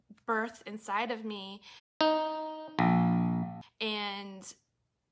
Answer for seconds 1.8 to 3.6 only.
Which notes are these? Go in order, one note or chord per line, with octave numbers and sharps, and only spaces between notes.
D#4
A#1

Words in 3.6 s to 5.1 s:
and